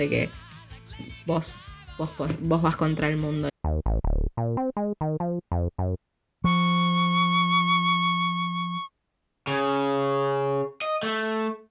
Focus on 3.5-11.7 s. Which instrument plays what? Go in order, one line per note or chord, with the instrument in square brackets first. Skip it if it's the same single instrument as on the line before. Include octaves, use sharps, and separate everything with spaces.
[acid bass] D#2
A1
D1
A#2
C4
G#3
D#3
F3
F2
F#2
[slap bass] F3 [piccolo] C#6
[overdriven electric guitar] C#3
D#5
A3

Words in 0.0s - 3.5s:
de que vos, vos, vos vas contra el mundo